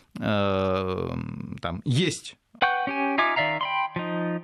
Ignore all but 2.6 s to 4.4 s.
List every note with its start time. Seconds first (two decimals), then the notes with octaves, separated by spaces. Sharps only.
2.62 B4 F#5 G5 C#6 G6
2.87 C#4 G4 G#5
3.18 D#4 F4 E5 G#5 D6
3.36 D#3 D5 E5 F5 A#5
3.61 G5 B5 C6
3.96 F3 D#4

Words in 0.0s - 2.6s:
э, там есть